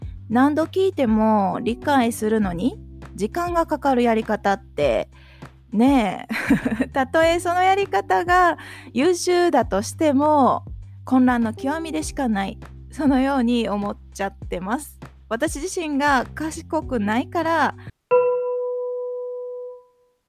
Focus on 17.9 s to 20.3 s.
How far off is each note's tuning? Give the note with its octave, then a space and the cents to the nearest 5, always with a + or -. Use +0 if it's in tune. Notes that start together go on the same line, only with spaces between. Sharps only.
B4 +0 B5 +10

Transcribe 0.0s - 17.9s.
何度聞いても理解するのに時間がかかるやり方ってねえ。たとえそのやり方が優秀だとしても混乱の極みでしかない。そのように思っちゃってます。私自身が賢くないから